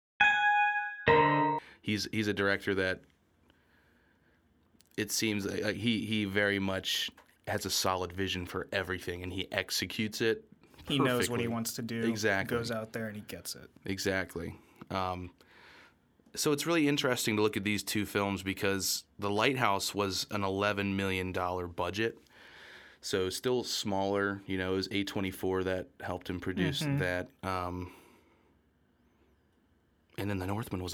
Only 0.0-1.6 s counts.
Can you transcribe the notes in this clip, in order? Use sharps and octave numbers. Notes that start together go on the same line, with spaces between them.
G#5 F#6 G#6
D3 A#4 C5 D#5 A#5